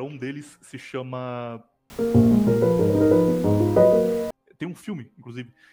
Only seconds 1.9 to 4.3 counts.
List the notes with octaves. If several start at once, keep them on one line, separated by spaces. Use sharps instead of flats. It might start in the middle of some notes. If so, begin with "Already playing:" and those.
A#3
A#1
G#3
A#2 A#4
F3 B4
G#2 A#4
B4
D#4
A#4
F3 B4
B3
G#2
F4
F#3 B4 D#5
A#3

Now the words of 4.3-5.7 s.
tem um filme, inclusive,